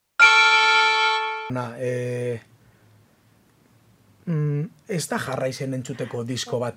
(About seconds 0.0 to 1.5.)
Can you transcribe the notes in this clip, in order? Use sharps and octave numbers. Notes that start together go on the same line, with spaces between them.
A4 C#6 F6 D7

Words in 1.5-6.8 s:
ona. E, mm, ez da jarraizen entzuteko disko bat.